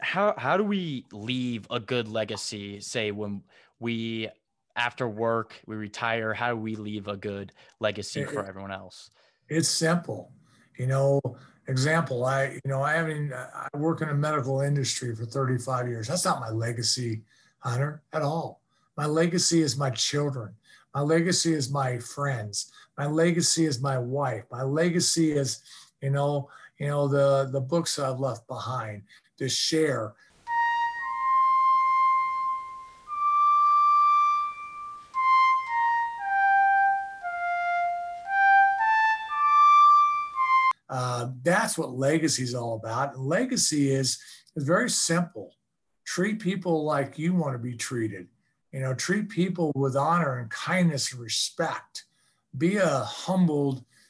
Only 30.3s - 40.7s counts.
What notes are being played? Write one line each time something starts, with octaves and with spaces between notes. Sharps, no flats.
A#5
C6
D6
C6
A#5
G5
F5
G5
A5
D6
C6